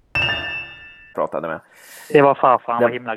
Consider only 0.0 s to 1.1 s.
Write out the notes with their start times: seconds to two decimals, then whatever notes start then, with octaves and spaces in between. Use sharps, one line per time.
0.15 E7
0.22 F7
0.29 A6